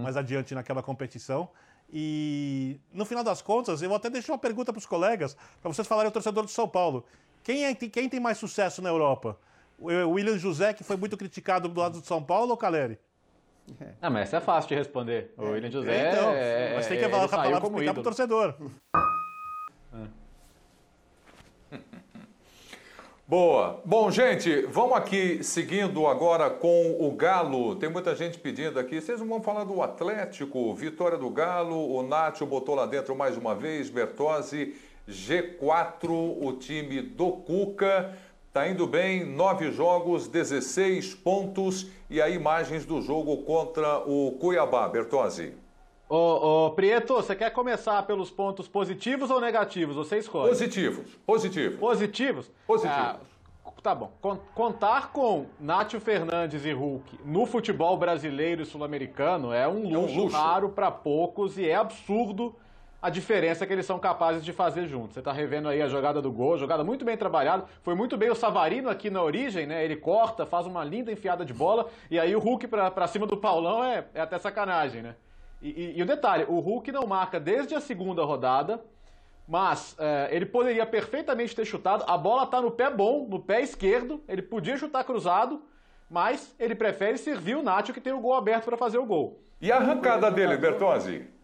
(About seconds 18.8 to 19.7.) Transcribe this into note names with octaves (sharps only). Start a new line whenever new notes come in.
D#6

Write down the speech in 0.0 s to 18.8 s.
mais adiante naquela competição. E no final das contas, eu vou até deixar uma pergunta para os colegas, para vocês falarem o torcedor do São Paulo. Quem, é, quem tem mais sucesso na Europa? O William José, que foi muito criticado do lado do São Paulo, ou Caleri? É. Ah, mas essa é fácil de responder. O é. William José. Então, é, mas tem que falar, falar explicar pro torcedor.